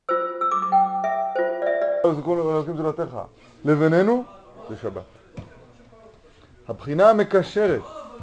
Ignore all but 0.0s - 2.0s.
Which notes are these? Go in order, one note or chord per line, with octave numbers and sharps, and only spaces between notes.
F4 C5 E6
E6
D6
D6
G5
E5
F4 C5
D5
E5
D5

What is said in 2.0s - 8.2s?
ולזכור אלוקים זולתך, לבינינו, זה שבת. הבחינה המקשרת